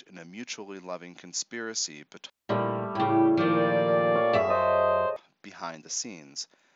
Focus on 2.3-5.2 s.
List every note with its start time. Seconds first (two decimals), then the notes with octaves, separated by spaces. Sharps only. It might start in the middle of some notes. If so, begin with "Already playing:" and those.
2.49 A#2 D3 F3 G3 A3
2.95 A2 C#3 G4
3.37 A#2 D#3 F3 D5
4.15 C#5 F5
4.33 F#2 G#4 E5
4.49 C5 D#5 A5